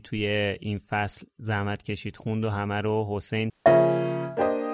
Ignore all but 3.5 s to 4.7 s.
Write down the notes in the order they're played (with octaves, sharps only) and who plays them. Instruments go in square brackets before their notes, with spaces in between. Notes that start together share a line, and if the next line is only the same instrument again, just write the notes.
[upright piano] C#3 F3 A#3 C#4 [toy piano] E5
[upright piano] A#3 D4 G4 C5 D#5